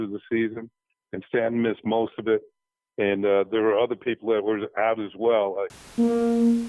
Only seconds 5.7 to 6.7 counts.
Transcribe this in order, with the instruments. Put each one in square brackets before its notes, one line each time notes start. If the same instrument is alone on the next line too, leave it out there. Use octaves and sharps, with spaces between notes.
[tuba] A#3